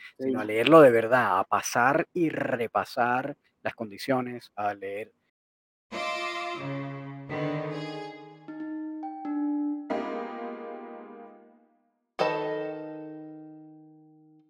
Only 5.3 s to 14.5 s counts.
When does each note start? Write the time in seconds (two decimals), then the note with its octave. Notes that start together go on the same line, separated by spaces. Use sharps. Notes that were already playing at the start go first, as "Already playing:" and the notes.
5.92 F4 D#5 D6 E6
6.59 C#3
7.29 D3 D#3 B3
7.72 G#4
8.48 D#4
8.60 D#4
9.03 G5
9.25 D4
9.90 G#3 A#3 B3 D#4 F4 G4
12.19 D#3 A4 B4 D#5 A5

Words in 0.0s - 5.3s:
sino a leerlo de verdad, a pasar y repasar las condiciones, a leer,